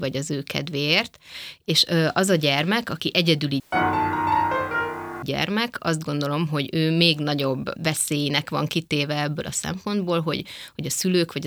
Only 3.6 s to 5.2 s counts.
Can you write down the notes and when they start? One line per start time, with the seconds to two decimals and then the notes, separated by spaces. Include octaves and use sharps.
3.72 G1 F#2 D#3 F#3 F#5
3.93 A5
4.13 A#5
4.27 A5
4.32 A#5
4.51 C5
4.71 A#4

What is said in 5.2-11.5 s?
gyermek, azt gondolom, hogy ő még nagyobb veszélynek van kitéve ebből a szempontból, hogy, hogy a szülők, vagy